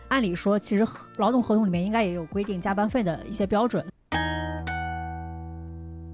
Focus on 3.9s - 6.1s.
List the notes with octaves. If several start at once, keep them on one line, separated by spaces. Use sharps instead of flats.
E2 D#4 G#5
F#5 G5 A5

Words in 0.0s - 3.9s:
按理说，其实劳动合同里面应该也有规定加班费的一些标准。